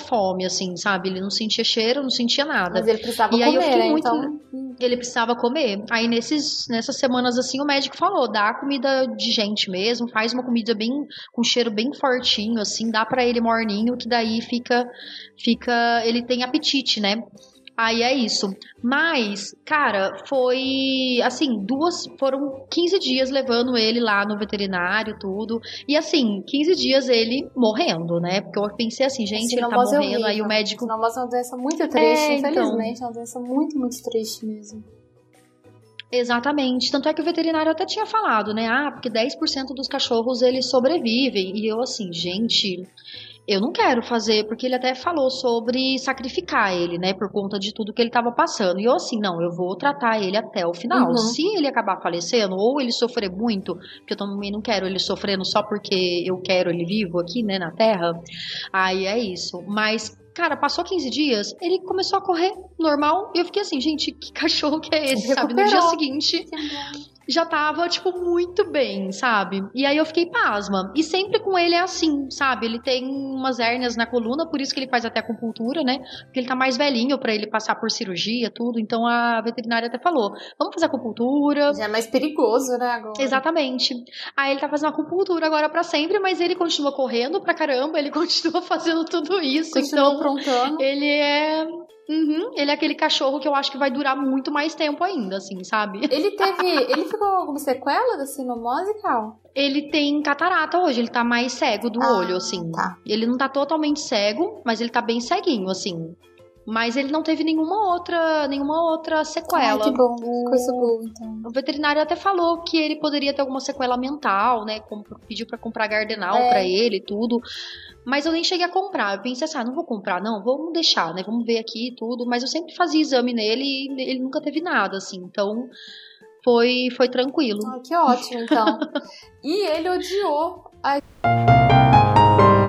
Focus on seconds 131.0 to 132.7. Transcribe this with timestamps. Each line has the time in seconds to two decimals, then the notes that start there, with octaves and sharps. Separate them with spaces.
131.24 A#2 F5
131.48 C2 F5
131.70 C2 G5
131.92 G#2 G#5
132.16 G#2 A#5
132.38 G3 C6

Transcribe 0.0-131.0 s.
fome, assim, sabe? Ele não sentia cheiro, não sentia nada. Mas ele precisava E aí eu comer, fiquei né? muito- Então, Ele precisava comer. Aí nesses, nessas semanas assim, o médico falou: dá comida de gente mesmo, faz uma comida bem com cheiro bem fortinho, assim, dá pra ele morninho, que daí fica, fica, ele tem apetite, né? Aí é isso. Mas, cara, foi assim, duas, foram 15 dias levando ele lá no veterinário, tudo. E assim, 15 dias ele morrendo, né? Porque eu pensei assim, gente, ele tá é morrendo, aí horrível. o médico Sinomose é uma doença muito triste, É, então. infelizmente. É uma doença muito, muito triste mesmo. Exatamente. Tanto é que o veterinário até tinha falado, né? Ah, porque 10% dos cachorros eles sobrevivem. E eu assim, gente, eu não quero fazer, porque ele até falou sobre sacrificar ele, né? Por conta de tudo que ele tava passando. E eu assim, não, eu vou tratar ele até o final. Uhum. Se ele acabar falecendo, ou ele sofrer muito, porque eu também não quero ele sofrendo só porque eu quero ele vivo aqui, né, na Terra. Aí é isso. Mas. Cara, passou 15 dias, ele começou a correr normal. E eu fiquei assim, gente, que cachorro que é esse, sabe? No dia seguinte, já tava, tipo, muito bem, sabe? E aí eu fiquei pasma. E sempre com ele é assim, sabe? Ele tem umas hérnias na coluna, por isso que ele faz até acupuntura, né? Porque ele tá mais velhinho pra ele passar por cirurgia, tudo. Então a veterinária até falou: vamos fazer acupuntura. Já é mais perigoso, né, agora? Exatamente. Aí ele tá fazendo acupuntura agora pra sempre, mas ele continua correndo pra caramba, ele continua fazendo tudo isso. Continua então, aprontando. ele é. Uhum, ele é aquele cachorro que eu acho que vai durar muito mais tempo ainda, assim, sabe? Ele teve. Ele ficou com alguma sequela da sinomose, Cal? Ele tem catarata hoje, ele tá mais cego do Ah, olho, assim. tá. Ele não tá totalmente cego, mas ele tá bem ceguinho, assim. Mas ele não teve nenhuma outra, nenhuma outra sequela. Ai, que bom. O- Coisa boa, então. O veterinário até falou que ele poderia ter alguma sequela mental, né? Com- Pediu pra comprar Gardenal É. pra ele e tudo. Mas eu nem cheguei a comprar. Eu pensei assim, ah, não vou comprar, não, vamos deixar, né? Vamos ver aqui e tudo. Mas eu sempre fazia exame nele e ele nunca teve nada, assim. Então foi, foi tranquilo. Ah, que ótimo, então. e ele odiou a